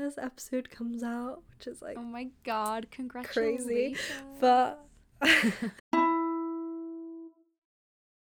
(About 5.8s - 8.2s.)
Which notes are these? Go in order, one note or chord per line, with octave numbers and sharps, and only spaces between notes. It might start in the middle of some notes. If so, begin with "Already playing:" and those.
E4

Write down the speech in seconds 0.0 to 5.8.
this episode comes out which is like Oh my god, congratulations. crazy but